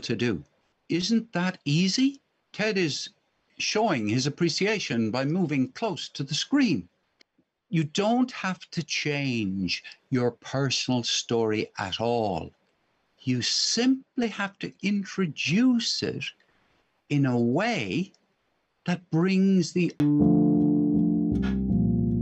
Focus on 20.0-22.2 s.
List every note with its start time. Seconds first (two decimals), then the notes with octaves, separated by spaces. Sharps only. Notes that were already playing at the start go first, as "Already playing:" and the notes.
Already playing: D3
20.19 F3 A3
20.57 D3
20.94 F3 A3
21.31 C2
21.68 A#2 F3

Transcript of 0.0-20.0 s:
to do? Isn't that easy? Ted is showing his appreciation by moving close to the screen. You don't have to change your personal story at all. You simply have to introduce it in a way that brings the